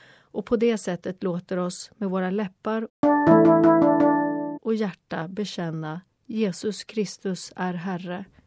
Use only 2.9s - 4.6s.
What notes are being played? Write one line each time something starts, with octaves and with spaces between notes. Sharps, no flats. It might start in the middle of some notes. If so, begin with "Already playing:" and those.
D4
E3 A3 E4
E4
E4
D4
D4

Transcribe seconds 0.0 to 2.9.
och på det sättet låter oss med våra läppar